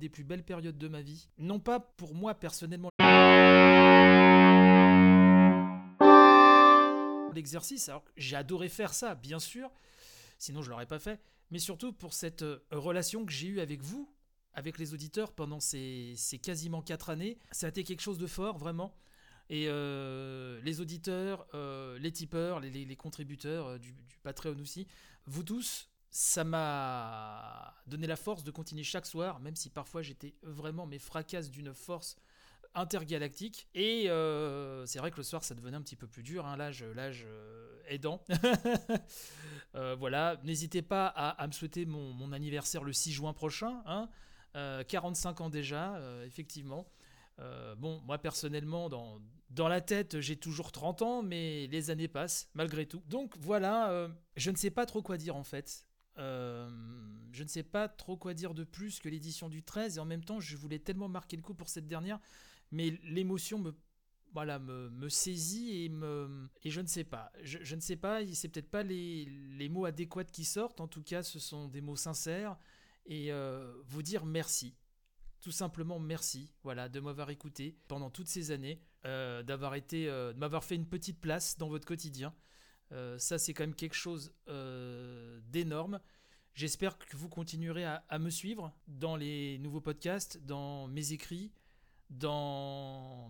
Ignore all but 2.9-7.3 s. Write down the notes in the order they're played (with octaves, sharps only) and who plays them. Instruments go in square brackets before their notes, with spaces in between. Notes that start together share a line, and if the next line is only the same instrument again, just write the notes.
[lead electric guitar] F#3 C#4
[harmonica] C4 C5 D5 [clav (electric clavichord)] D4 G4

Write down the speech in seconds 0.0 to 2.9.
des plus belles périodes de ma vie. Non pas pour moi personnellement